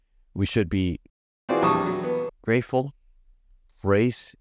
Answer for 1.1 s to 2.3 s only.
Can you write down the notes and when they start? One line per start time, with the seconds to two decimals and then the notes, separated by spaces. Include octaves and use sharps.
1.49 E3 C4 F4 F#4 G#4 D5
1.62 A#1 E2 G3 A5 C#6 D#6
1.86 F#3
2.03 B3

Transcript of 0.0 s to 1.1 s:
We should be